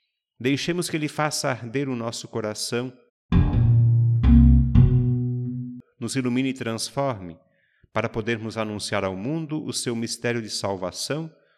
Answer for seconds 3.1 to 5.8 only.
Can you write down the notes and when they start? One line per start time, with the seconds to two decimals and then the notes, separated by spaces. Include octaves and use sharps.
3.32 E1 D3
3.53 A#2 D3
4.23 C2 A#3
4.75 B2 B3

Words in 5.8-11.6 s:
nos ilumine e transforme, para podermos anunciar ao mundo o seu mistério de salvação